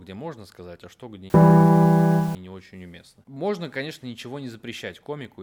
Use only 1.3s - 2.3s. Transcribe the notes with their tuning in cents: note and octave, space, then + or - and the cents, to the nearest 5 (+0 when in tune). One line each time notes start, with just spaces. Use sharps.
E3 +0 G3 +0 D5 +0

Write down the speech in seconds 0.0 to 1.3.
где можно сказать, а что где